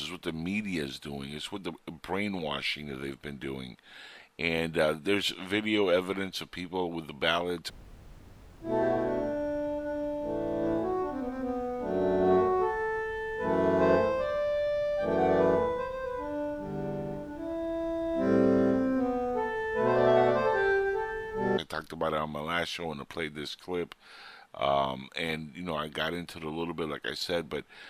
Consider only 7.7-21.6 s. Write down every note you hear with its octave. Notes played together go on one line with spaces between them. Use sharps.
B2 A3 E4
A4
G4
F#4
E4
D4
D4
A2 E3 A3
E4
F#4
D4
C4
B3
C4
B3
F#2 F#3 A3 D4
F#4
A4
F#2 E3 A3 B4
C5
D5
F#2 E3 A3 G5
G5
F#5
D5
B4
C5
C5
B4
D4
E2 D3 G3 D4
D4
E4
A2 G3 C4
B3
A4
B2 A3 B4
C5
D5
E5
F#5
D5
C5
A4
G4
G4
A4
B2 G3 A4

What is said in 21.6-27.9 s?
I talked about it on my last show and I played this clip. Um, and you know, I got into it a little bit, like I said, but